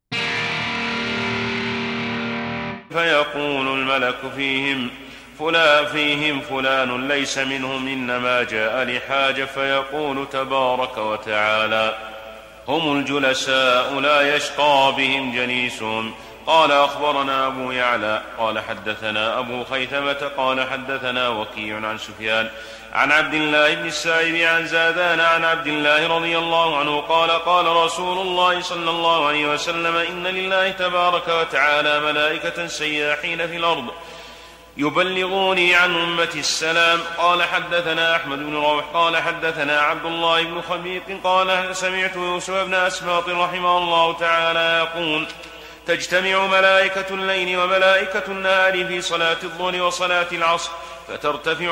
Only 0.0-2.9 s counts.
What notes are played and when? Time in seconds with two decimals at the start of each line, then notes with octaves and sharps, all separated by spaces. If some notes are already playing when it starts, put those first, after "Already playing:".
0.13 G3 A#3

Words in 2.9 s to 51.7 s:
فيقول الملك فيهم فلان فيهم فلان ليس منهم إنما جاء لحاجة فيقول تبارك وتعالى هم الجلساء لا يشقى بهم جليسهم. قال أخبرنا أبو يعلى قال حدثنا أبو خيثمة قال حدثنا وكيع عن سفيان عن عبد الله بن السائب عن زادان عن عبد الله رضي الله عنه قال قال رسول الله صلى الله عليه وسلم إن لله تبارك وتعالى ملائكة سياحين في الأرض يبلغوني عن أمتي السلام. قال حدثنا أحمد بن روح قال حدثنا عبد الله بن خبيق قال سمعت يوسف بن أسباط رحمه الله تعالى يقول تجتمع ملائكة الليل وملائكة النهار في صلاة الظهر وصلاة العصر فترتفع